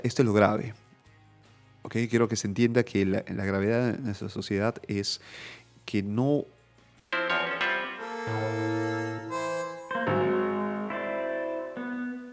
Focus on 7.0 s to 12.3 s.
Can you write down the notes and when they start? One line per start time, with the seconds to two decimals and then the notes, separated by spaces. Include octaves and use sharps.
7.12 F3 C4 E4 C5
7.30 E2 F3 C#5
7.47 C#4 A4
7.61 G3 C4 F4 E5 F#5
7.99 A#3 A4
8.27 A2
9.30 E3 C5
9.91 A#3 C5
10.07 G#1 F#3 G#3
10.90 E4 C5 D5
11.77 B3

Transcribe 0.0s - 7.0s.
es lo grave. ¿okay? Quiero que se entienda que la, gravedad de nuestra sociedad es que no,